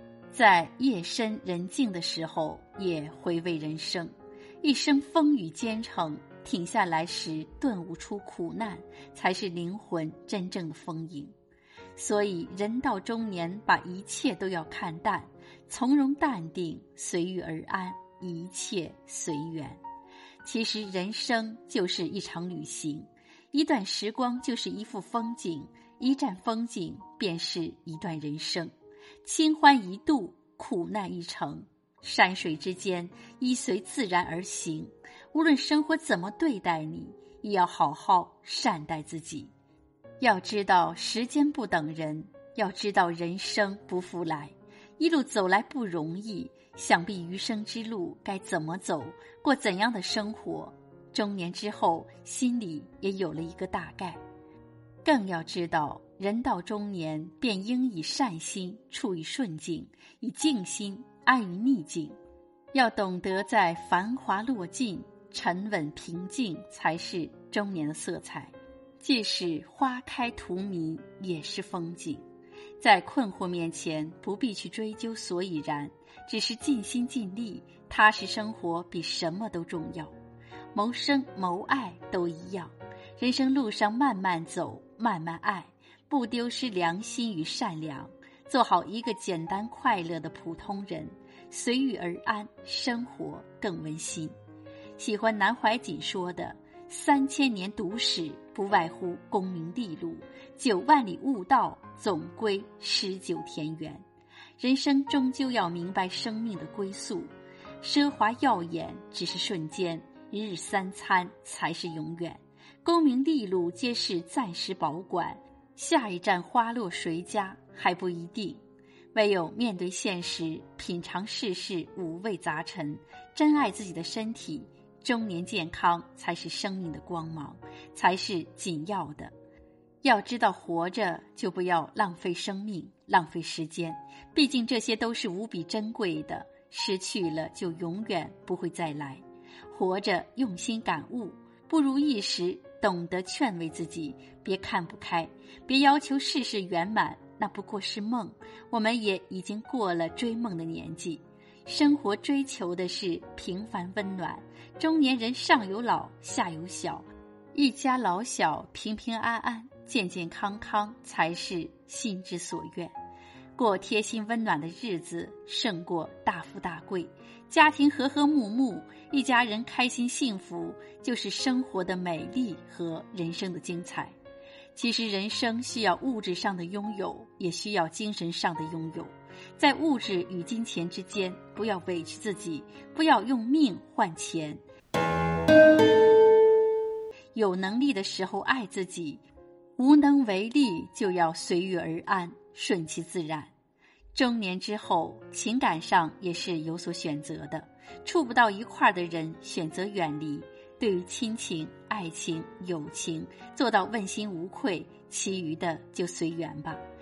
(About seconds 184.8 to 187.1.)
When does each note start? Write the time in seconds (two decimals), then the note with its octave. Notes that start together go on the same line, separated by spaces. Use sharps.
184.94 E2
185.48 D#4
185.79 A4